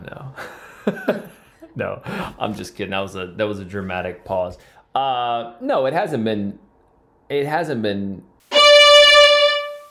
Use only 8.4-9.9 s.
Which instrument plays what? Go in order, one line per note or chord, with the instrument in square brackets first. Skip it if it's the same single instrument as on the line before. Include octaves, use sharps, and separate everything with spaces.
[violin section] D5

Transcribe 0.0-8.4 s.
No, no. I'm just kidding. That was a that was a dramatic pause. Uh, no, it hasn't been. It hasn't been